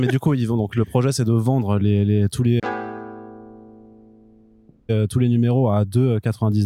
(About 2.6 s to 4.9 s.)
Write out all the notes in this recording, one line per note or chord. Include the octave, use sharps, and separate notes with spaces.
A2 B3 G4 G#5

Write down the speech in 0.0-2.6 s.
Mais du coup, ils vont donc le projet, c'est de vendre les, les tous les